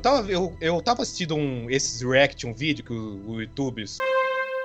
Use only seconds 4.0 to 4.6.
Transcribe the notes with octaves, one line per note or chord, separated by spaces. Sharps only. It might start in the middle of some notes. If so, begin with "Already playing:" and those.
Already playing: C5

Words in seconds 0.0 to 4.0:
Eu tava, eu, eu tava assistindo um, esses react, um vídeo que o, o YouTubers